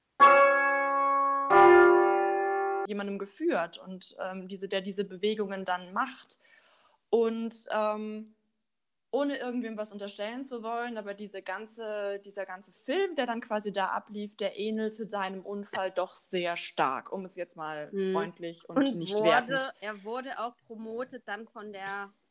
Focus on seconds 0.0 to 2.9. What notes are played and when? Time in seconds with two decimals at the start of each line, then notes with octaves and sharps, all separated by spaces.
0.20 C#4 C#5 C#6 E6
1.50 G3 F4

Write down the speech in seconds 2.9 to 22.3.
jemandem geführt und ähm, diese, der diese Bewegungen dann macht. Und ähm, ohne irgendwem was unterstellen zu wollen, aber diese ganze, dieser ganze Film, der dann quasi da ablief, der ähnelte deinem Unfall doch sehr stark, um es jetzt mal hm. freundlich und, und nicht wurde, wertend. Er wurde auch promotet dann von der